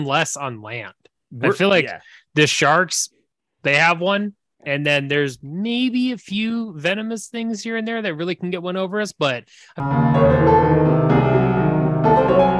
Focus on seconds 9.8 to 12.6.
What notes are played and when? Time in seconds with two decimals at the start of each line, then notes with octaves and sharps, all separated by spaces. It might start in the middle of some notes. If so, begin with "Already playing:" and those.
Already playing: C#3
9.91 D#2
10.14 E1 C#5
10.30 C5
10.39 E3
10.47 A4
10.62 D#3
10.85 C3
11.10 C2 G#4
11.33 F#3
11.57 D#3
11.80 C3
12.04 C2 A4
12.16 C5
12.28 F#3 C#5
12.39 G#5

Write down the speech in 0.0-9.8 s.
less on land We're- feel like- yeah. the sharks they have one and then there's maybe a few venomous things here and there that really can get one over us but i